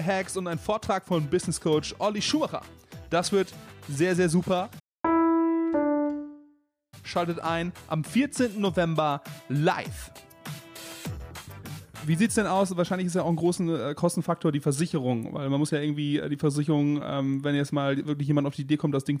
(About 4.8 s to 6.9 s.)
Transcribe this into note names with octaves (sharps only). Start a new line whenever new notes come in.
E4
D4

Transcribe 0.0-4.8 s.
Hacks und ein Vortrag von Business Coach Olli Schumacher. Das wird sehr, sehr super.